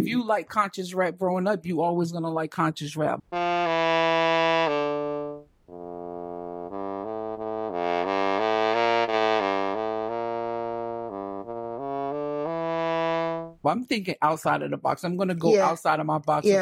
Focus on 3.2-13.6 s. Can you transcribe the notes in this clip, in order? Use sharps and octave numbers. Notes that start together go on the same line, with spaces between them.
F3
E3
D3
F2
G2
A2
A2
F2
G2
A2
A#2
A2
G2
A2
A#2
G2
A#2
C#3
D3
E3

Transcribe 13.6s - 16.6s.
I'm thinking outside of the box. I'm gonna go Yeah. outside of my box Yeah.